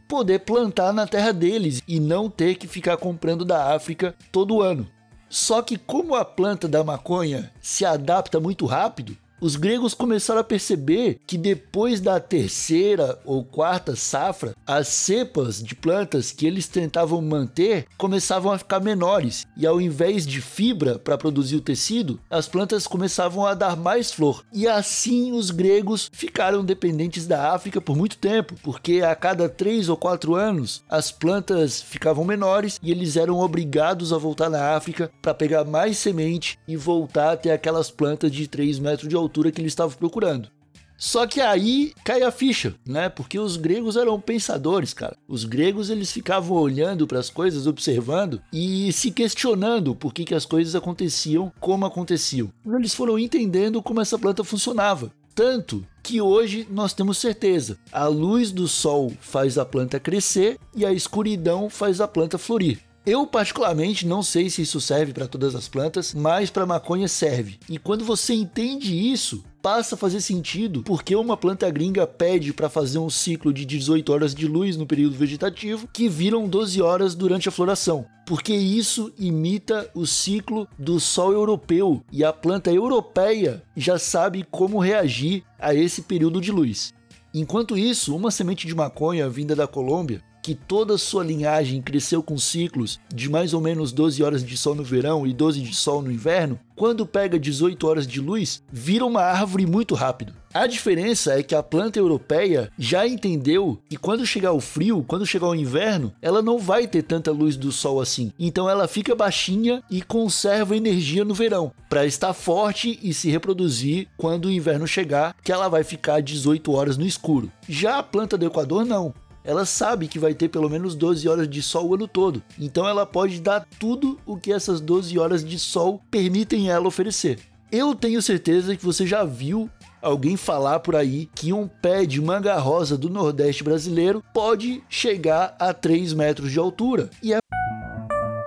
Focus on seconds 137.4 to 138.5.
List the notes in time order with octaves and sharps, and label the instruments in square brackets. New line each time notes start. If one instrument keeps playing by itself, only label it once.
[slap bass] A1 [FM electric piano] F#5
[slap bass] A2 A3
A1
A2 A3
[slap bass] A1 [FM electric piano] D5
[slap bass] A2 A3